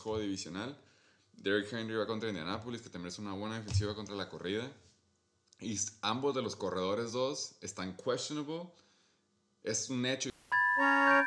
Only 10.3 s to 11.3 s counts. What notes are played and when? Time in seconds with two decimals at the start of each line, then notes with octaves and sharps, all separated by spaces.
10.52 B5 G#6 A6
10.79 C#4 C#5 A#5
11.07 G6 G#6 D7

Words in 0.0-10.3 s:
juego divisional. Derrick Henry va contra Indianapolis, que también es una buena defensiva contra la corrida. Y ambos de los corredores dos están questionable. Es un hecho